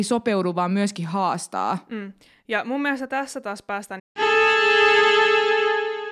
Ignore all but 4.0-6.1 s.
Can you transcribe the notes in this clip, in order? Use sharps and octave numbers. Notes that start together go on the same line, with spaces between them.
G#4 A4